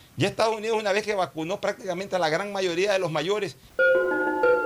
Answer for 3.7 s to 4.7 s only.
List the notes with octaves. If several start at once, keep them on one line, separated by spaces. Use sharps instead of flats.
C5
F#4
D#4
D#4
B4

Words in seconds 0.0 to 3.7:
Ya Estados Unidos, una vez que vacunó prácticamente a la gran mayoría de los mayores,